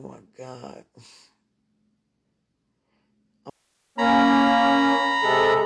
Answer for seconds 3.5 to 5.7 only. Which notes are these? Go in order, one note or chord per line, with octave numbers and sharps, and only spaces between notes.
A#3 C#4 A#5 B5
C3 G#3 A4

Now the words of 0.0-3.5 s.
my God. I